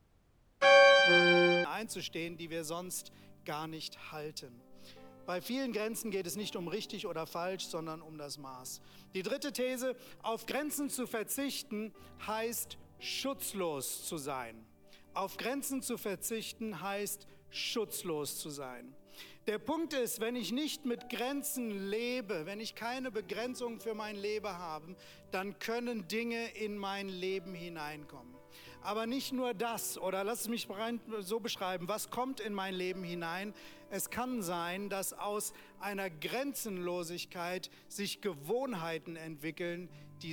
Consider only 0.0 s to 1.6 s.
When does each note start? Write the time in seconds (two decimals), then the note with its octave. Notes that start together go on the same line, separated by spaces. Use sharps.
0.62 C#5 G5
1.08 F3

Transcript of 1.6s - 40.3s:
einzustehen, die wir sonst gar nicht halten? Bei vielen Grenzen geht es nicht um richtig oder falsch, sondern um das Maß. Die dritte These, auf Grenzen zu verzichten, heißt schutzlos zu sein. Auf Grenzen zu verzichten heißt schutzlos zu sein. Der Punkt ist, wenn ich nicht mit Grenzen lebe, wenn ich keine Begrenzung für mein Leben habe, dann können Dinge in mein Leben hineinkommen. Aber nicht nur das, oder lass es mich so beschreiben, was kommt in mein Leben hinein? Es kann sein, dass aus einer Grenzenlosigkeit sich Gewohnheiten entwickeln, die